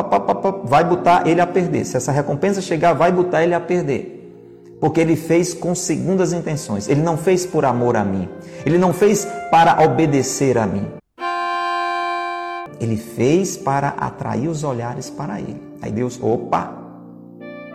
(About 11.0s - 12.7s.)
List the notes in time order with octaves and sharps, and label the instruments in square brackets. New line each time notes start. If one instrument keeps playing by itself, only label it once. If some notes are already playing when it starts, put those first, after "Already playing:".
[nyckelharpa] F4 G5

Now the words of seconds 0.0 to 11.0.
vai botar ele a perder. Se essa recompensa chegar, vai botar ele a perder. Porque ele fez com segundas intenções. Ele não fez por amor a mim. Ele não fez para obedecer a mim.